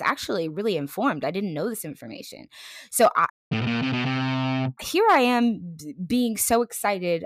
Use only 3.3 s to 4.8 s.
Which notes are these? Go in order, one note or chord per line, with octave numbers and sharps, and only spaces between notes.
A2
B2
A#2
C3
B2
C3